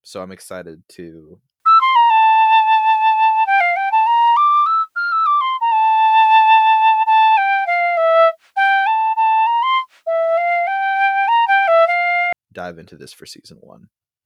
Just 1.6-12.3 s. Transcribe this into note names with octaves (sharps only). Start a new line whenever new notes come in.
E6
C6
A#5
A5
G5
F5
G5
A5
A#5
D6
E6
F6
E6
D6
C6
A#5
A5
A5
G5
F5
E5
G5
A5
A5
A#5
C6
E5
F5
G5
A#5
G5
E5
F5